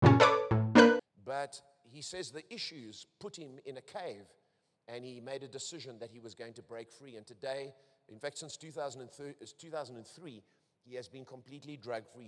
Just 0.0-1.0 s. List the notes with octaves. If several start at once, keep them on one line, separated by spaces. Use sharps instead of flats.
G2 A#2 C#3 C#4
A4 B4 C#5 D6
A2
A#3 D4 A#4 B4 F#6